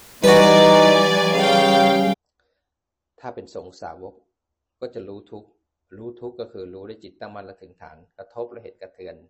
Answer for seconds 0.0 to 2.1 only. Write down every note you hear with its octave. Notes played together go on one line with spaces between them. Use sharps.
E3 G3 D#4 F#4 B4 D5 G#5
C#3 F5 G5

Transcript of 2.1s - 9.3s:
ถ้าเป็นสงสาวกก็จะรู้ทุกรู้ทุกก็คือรู้ด้วยจิตตั้งมั่นและถึงฐาน กระทบและเห็นกระเทือน